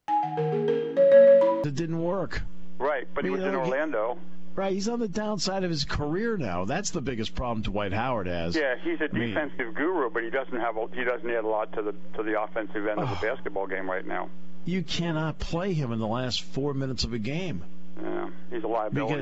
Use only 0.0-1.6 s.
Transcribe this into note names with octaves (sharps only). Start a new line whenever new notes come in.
D#4 G#5
D#3 F#5
D#3 A#4
A#3 G#4
C#4 A#4
E4
F#3 C#5
A#3 C#5
C#4 C#5
E4 B5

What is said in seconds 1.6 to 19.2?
It didn't work. Right, but he was in uh, Orlando. Right, he's on the downside of his career now. That's the biggest problem Dwight Howard has. Yeah, he's a defensive I mean, guru, but he doesn't have a, he doesn't add a lot to the to the offensive end oh, of the basketball game right now. You cannot play him in the last four minutes of a game. Yeah, he's a liability.